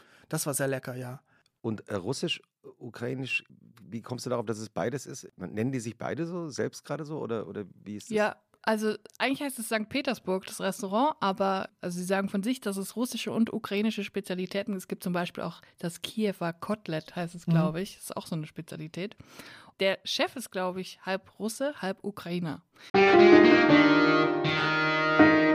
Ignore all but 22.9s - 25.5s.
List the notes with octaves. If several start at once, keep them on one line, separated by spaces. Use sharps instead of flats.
G3 G4
F4
G#3
D#4
A#3
D#4
D#3 D4
D#3
D#4